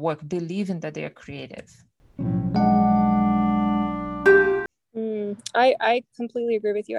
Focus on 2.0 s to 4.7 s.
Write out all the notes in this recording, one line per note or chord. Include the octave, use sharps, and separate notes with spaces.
B1 A2 F3 C#4
G#3 D4 F#5
F4 G4